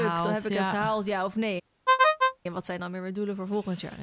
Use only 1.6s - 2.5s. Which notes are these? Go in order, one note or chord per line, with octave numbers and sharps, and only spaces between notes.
C5
C5
D#5
C5